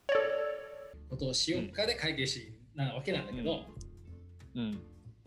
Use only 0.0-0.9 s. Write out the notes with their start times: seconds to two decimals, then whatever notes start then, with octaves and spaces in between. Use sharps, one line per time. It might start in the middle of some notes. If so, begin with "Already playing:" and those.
0.09 C#5
0.12 D5
0.15 A4